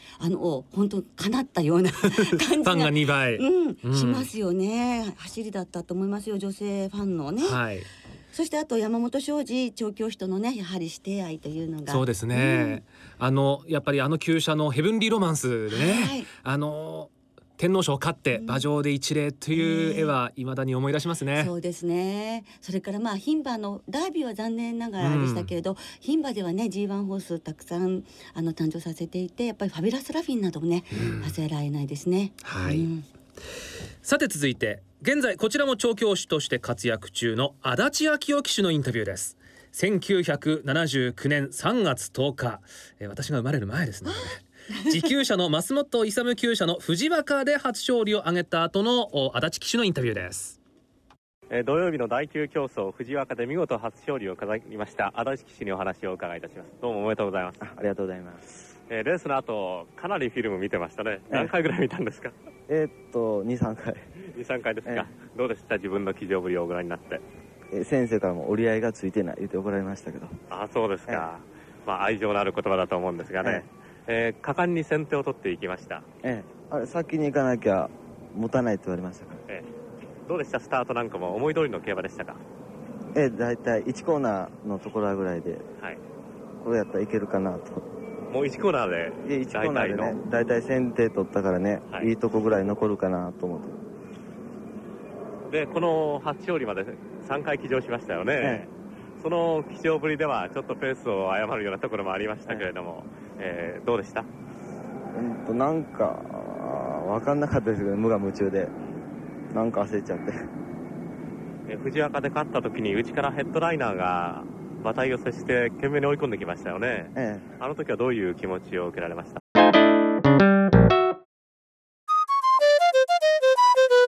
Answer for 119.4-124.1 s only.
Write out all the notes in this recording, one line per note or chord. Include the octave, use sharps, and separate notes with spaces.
A3 D#4 F4 C5 G#5
A3 D4 E4 D5 D#5
C#3 D4
G3
A#1 G3
F#4 E5
D#6
C#6
C6
D5
F5
C5
F5
D#5
C5
B5
C5
B4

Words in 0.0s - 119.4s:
あの本当叶ったような感 じが。ファンが2倍、うん、しますよね。走りだったと思いますよ女性ファンのね。はい。そしてあと山本庄司調教師とのねやはり指定愛というのが。そうですね、うん、あのやっぱりあの厩舎のヘブンリーロマンスでね、はい、あの天皇賞を勝って馬上で一礼という絵は未だに思い出しますね、うん、そうですね。それからまあ牝馬のダービーは残念ながらでしたけれど、牝、うん、馬ではね G1 ホースたくさん あの誕生させていてやっぱりファビュラスラフィンなどもね、忘れられないですね。はい、さて続いて現在こちらも調教師として活躍中の足立昭夫騎手のインタビューです。1979年3月10日、えー、私が生まれる前ですね持久者の増本勇厩舎の藤若で初勝利を挙げた後の足立騎手のインタビューです。え土曜日の第9競争藤若で見事初勝利を飾りました足立騎手にお話を伺いいたします。どうもおめでとうございます。ありがとうございます。えー、レースの後かなりフィルム見てましたね。何回ぐらい見たんですか？えー、っと23回。23回ですか、どうでした？自分の騎乗ぶりをご覧になって。え先生からも折り合いがついてない言って怒られましたけど。あそうですか、まあ愛情のある言葉だと思うんですがね、えー、果敢に先手を取っていきました。ええ。あれ先に行かなきゃ持たないって言われましたから。ええ。どうでした？スタートなんかも思い通りの競馬でしたか？ええ大体1コーナーのところぐらいで、はい、これやったらいけるかなと。もう1コーナー でいや1コーナーでね大体先手取ったからね、はい、いいとこぐらい残るかなと思って。でこの初勝利まで 3回騎乗しましたよね、え え、その騎乗ぶりではちょっとペースを誤るようなところもありましたけれども、ええー、どうでした？うんとなんか分かんなかったですけど無我夢中で。なんか焦っちゃって。え藤若で勝った時に内からヘッドライナーが馬体を接して懸命に追い込んできましたよね、ええ、あの時はどういう気持ちを受けられました？